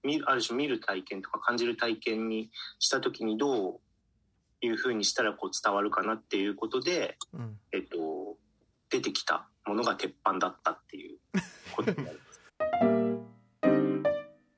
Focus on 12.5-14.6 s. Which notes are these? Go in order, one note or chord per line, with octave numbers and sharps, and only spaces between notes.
D#5
F5
A#2 G3 A#3 E5
D3 G3 C4 D#4 D#5
D5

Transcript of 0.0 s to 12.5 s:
ある種見る体験とか感じる体験にした時にどういうふうにしたらこう伝わるかなっていうことで、うん。えっと、出てきたものが鉄板だったっていうことになります。